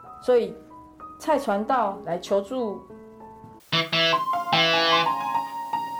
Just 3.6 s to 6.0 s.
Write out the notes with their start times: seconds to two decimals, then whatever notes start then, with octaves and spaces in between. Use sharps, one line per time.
3.73 E3
3.93 E3
4.13 C6
4.33 F5
4.53 E3 G5
4.73 G#5
4.92 C6
5.06 A#5
5.20 G#5
5.35 A#5
5.73 A#5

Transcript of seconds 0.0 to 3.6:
所以蔡传道来求助